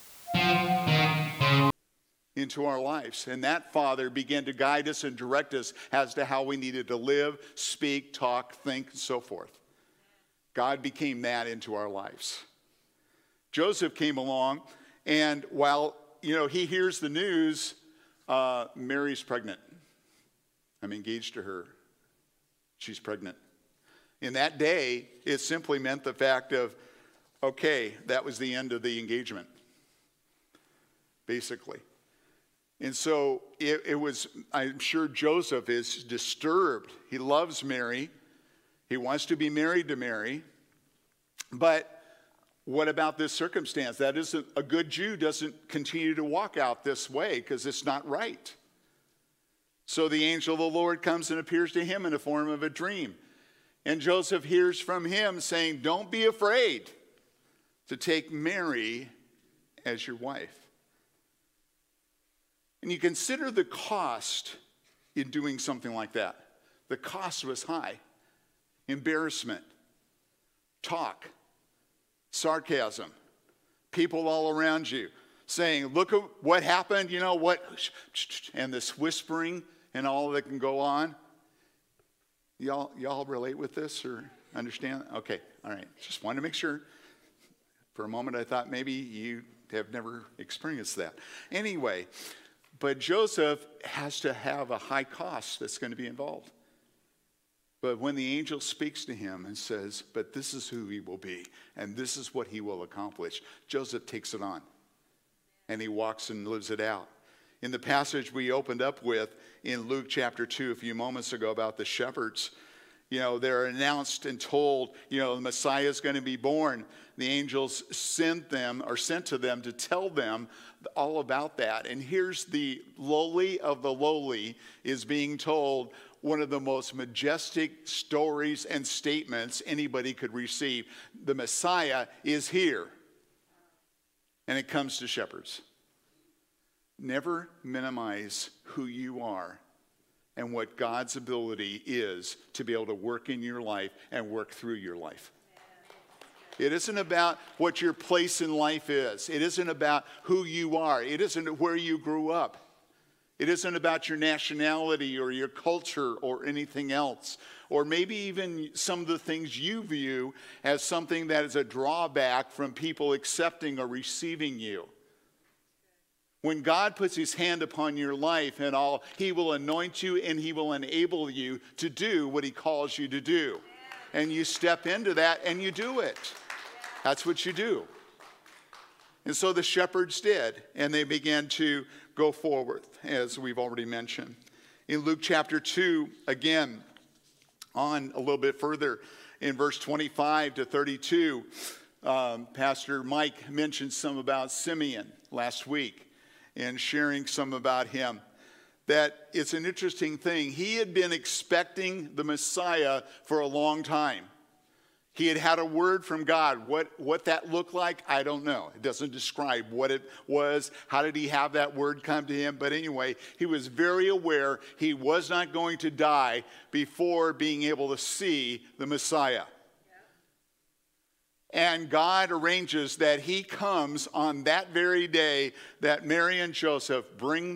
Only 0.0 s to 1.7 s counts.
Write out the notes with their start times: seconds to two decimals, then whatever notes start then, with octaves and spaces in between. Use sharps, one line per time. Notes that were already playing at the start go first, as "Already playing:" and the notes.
0.26 F5
0.35 F3 F#5
0.88 D#3
1.40 C#3 C6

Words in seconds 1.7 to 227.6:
into our lives. And that Father began to guide us and direct us as to how we needed to live, speak, talk, think, and so forth. God became that into our lives. Joseph came along, and while you know he hears the news, uh, Mary's pregnant. I'm engaged to her. She's pregnant. In that day, it simply meant the fact of, okay, that was the end of the engagement, basically. And so it, it was, I'm sure Joseph is disturbed. He loves Mary. He wants to be married to Mary. But what about this circumstance? That isn't a good Jew doesn't continue to walk out this way because it's not right. So the angel of the Lord comes and appears to him in the form of a dream. And Joseph hears from him saying, Don't be afraid to take Mary as your wife. And you consider the cost in doing something like that. The cost was high embarrassment, talk, sarcasm, people all around you saying, Look at what happened, you know, what, and this whispering and all that can go on. Y'all, y'all relate with this or understand? Okay, all right. Just wanted to make sure. For a moment, I thought maybe you have never experienced that. Anyway, but Joseph has to have a high cost that's going to be involved. But when the angel speaks to him and says, But this is who he will be, and this is what he will accomplish, Joseph takes it on. And he walks and lives it out. In the passage we opened up with in Luke chapter 2 a few moments ago about the shepherds, you know, they're announced and told, you know, the Messiah is going to be born. The angels sent them or sent to them to tell them all about that. And here's the lowly of the lowly is being told one of the most majestic stories and statements anybody could receive. The Messiah is here. And it comes to shepherds. Never minimize who you are and what God's ability is to be able to work in your life and work through your life. It isn't about what your place in life is. It isn't about who you are. It isn't where you grew up. It isn't about your nationality or your culture or anything else, or maybe even some of the things you view as something that is a drawback from people accepting or receiving you. When God puts his hand upon your life and all, he will anoint you and he will enable you to do what he calls you to do. And you step into that and you do it. That's what you do. And so the shepherds did, and they began to go forward, as we've already mentioned. In Luke chapter 2, again, on a little bit further, in verse 25 to 32, um, Pastor Mike mentioned some about Simeon last week and sharing some about him. That it's an interesting thing. He had been expecting the Messiah for a long time. He had had a word from God. What, what that looked like, I don't know. It doesn't describe what it was. How did he have that word come to him? But anyway, he was very aware he was not going to die before being able to see the Messiah. And God arranges that he comes on that very day that Mary and Joseph bring